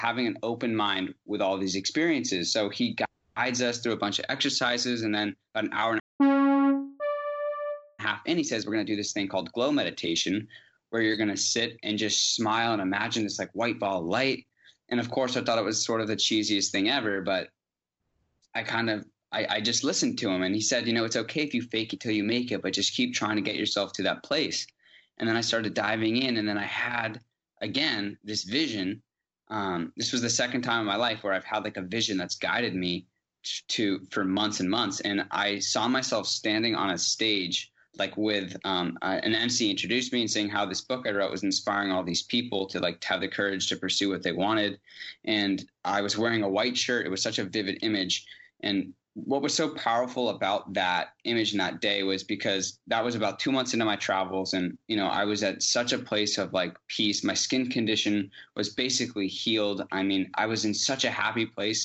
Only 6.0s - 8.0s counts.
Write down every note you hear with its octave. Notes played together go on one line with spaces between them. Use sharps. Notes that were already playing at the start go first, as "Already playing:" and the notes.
C#4
D5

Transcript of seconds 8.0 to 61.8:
a half in he says we're going to do this thing called glow meditation where you're going to sit and just smile and imagine this like white ball light and of course, I thought it was sort of the cheesiest thing ever, but I kind of I, I, just listened to him and he said, you know, it's okay if you fake it till you make it, but just keep trying to get yourself to that place. And then I started diving in, and then I had again this vision. Um, this was the second time in my life where I've had like a vision that's guided me to for months and months, and I saw myself standing on a stage like with um, uh, an MC introduced me and saying how this book I wrote was inspiring all these people to like to have the courage to pursue what they wanted. And I was wearing a white shirt. It was such a vivid image. And what was so powerful about that image in that day was because that was about two months into my travels and you know i was at such a place of like peace. My skin condition was basically healed. I mean i was in such a happy place